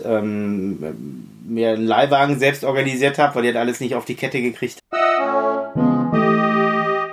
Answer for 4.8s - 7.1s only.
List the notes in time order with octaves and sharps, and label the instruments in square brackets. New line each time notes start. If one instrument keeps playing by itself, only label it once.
[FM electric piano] F4 E5 [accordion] D#5 F#5 E6
[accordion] A2 C#4
[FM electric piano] C#3 E3 B3 [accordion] F3 G#3
[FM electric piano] E3 A3 [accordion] G4 D#5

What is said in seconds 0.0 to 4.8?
ähm, mir einen Leihwagen selbst organisiert habe, weil die das alles nicht auf die Kette gekriegt